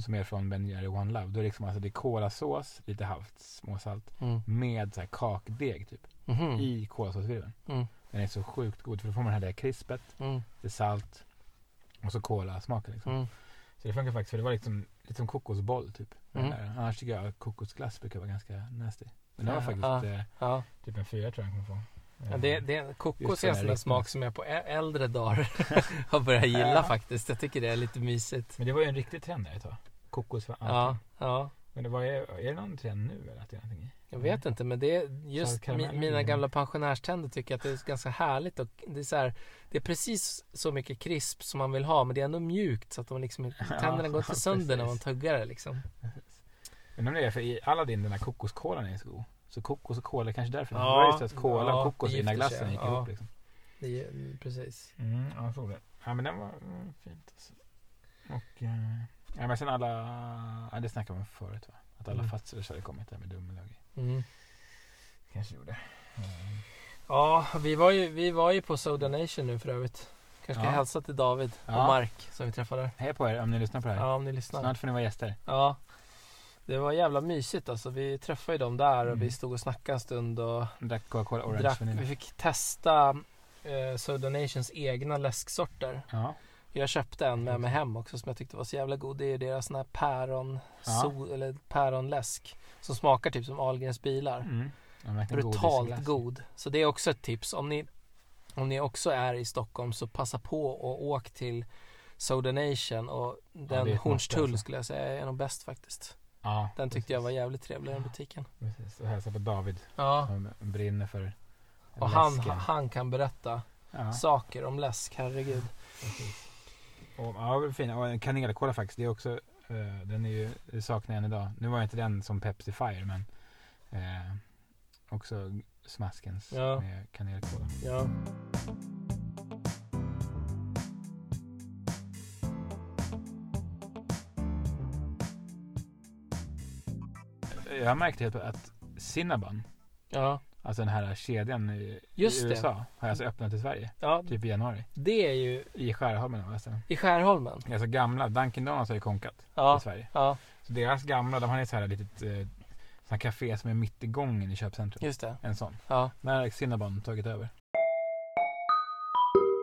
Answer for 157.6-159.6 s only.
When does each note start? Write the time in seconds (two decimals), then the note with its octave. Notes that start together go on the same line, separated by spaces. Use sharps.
157.75 E5
158.37 F5
158.69 D#6
159.15 B5
159.35 G4